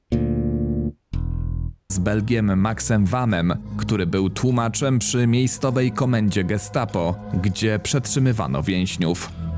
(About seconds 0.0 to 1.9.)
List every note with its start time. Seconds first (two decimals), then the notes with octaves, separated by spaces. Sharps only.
0.12 D2 A#2
1.13 E1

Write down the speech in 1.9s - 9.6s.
z Belgiem Maxem Wamem, który był tłumaczem przy miejscowej komendzie Gestapo, gdzie przetrzymywano więźniów.